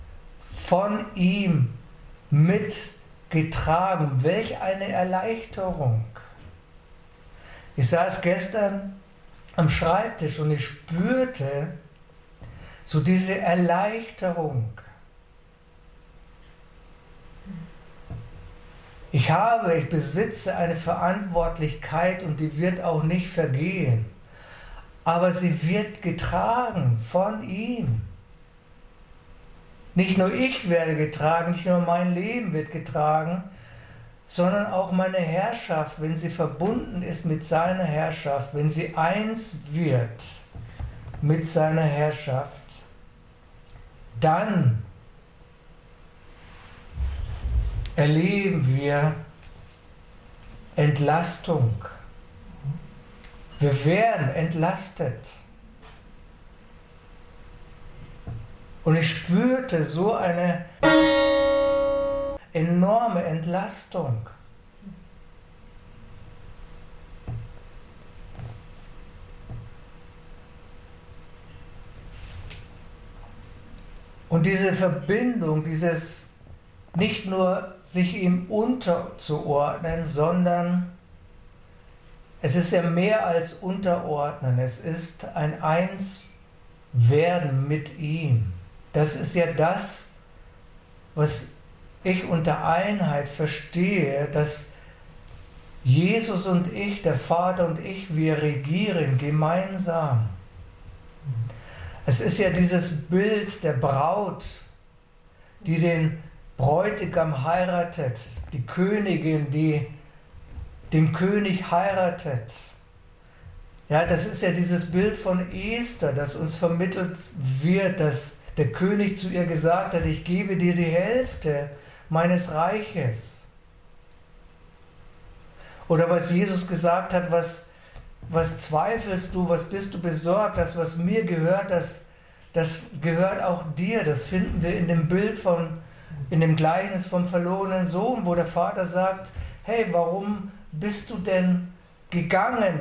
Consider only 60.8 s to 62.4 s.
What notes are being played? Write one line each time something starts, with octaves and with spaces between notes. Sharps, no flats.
C#4 D#4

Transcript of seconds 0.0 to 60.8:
von ihm mit getragen. Welch eine Erleichterung. Ich saß gestern am Schreibtisch und ich spürte so diese Erleichterung. Ich habe, ich besitze eine Verantwortlichkeit und die wird auch nicht vergehen. Aber sie wird getragen von ihm. Nicht nur ich werde getragen, nicht nur mein Leben wird getragen, sondern auch meine Herrschaft, wenn sie verbunden ist mit seiner Herrschaft, wenn sie eins wird mit seiner Herrschaft, dann erleben wir Entlastung. Wir werden entlastet. Und ich spürte so eine